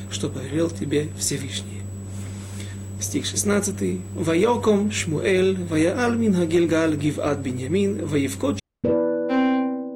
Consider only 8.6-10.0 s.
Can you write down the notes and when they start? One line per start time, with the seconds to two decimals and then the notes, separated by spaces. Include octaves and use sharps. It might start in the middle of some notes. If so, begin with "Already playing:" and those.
8.84 B3 E4 B4 D5
9.30 C4